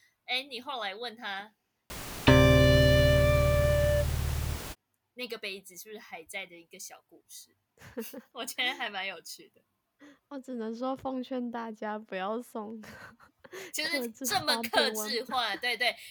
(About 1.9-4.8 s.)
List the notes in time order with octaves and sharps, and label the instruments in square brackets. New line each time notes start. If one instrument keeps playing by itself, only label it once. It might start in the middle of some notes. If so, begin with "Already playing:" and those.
[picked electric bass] D1 C3 [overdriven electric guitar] D5